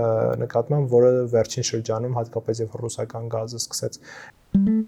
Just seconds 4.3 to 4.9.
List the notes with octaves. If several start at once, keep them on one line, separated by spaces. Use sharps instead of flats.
G3
A3